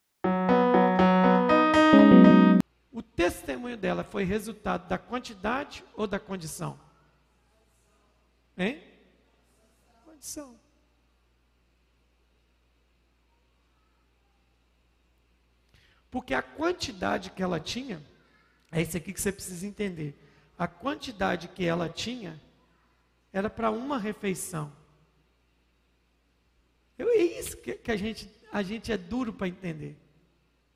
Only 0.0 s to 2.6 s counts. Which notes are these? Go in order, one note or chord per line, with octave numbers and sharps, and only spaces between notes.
F#3
B3
F#3
F#3
B3
D#4
D#4
G#3 C#4
D#4
F#3 B3
D#4
F#3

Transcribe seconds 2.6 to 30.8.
O testemunho dela foi resultado da quantidade ou da condição? Hein? Condição. Porque a quantidade que ela tinha, é isso aqui que você precisa entender. A quantidade que ela tinha era para uma refeição. É isso que, que a, gente, a gente é duro para entender.